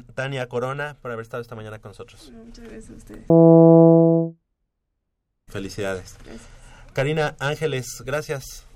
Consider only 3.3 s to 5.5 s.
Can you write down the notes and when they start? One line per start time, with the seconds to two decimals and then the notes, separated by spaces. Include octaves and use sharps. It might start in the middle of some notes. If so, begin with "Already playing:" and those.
Already playing: E3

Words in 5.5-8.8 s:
Felicidades. Karina Ángeles, gracias.